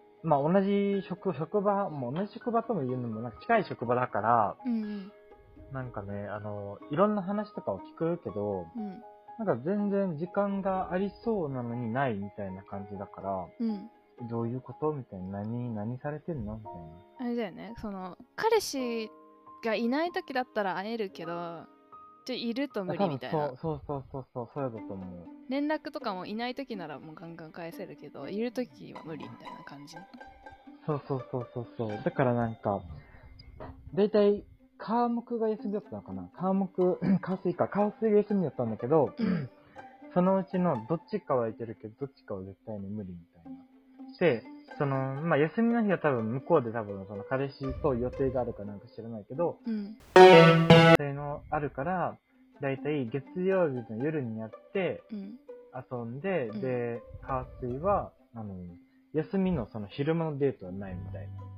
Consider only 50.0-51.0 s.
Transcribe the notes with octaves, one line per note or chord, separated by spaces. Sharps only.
F#3
E3
E3